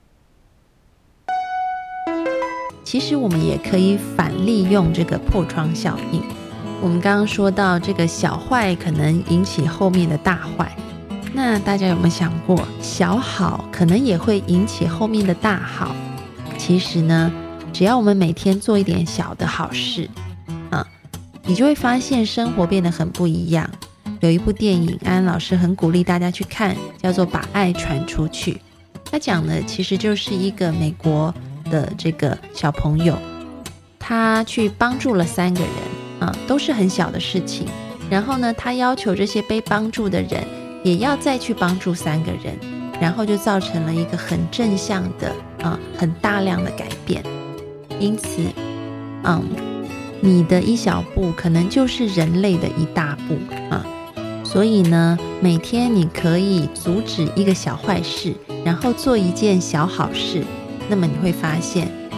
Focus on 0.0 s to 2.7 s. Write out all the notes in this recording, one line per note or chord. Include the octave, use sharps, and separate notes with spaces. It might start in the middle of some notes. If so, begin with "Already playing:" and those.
F#5
E4
C5
B5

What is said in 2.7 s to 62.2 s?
其实我们也可以反利用这个破窗效应。我们刚刚说到这个小坏可能引起后面的大坏，那大家有没有想过，小好可能也会引起后面的大好？其实呢，只要我们每天做一点小的好事。啊你就会发现生活变得很不一样。有一部电影，安安老师很鼓励大家去看，叫做《把爱传出去》。他讲的其实就是一个美国的这个小朋友，他去帮助了三个人啊，都是很小的事情。然后呢，他要求这些被帮助的人也要再去帮助三个人，然后就造成了一个很正向的啊，很大量的改变。因此，嗯。你的一小步，可能就是人类的一大步啊！所以呢，每天你可以阻止一个小坏事，然后做一件小好事，那么你会发现，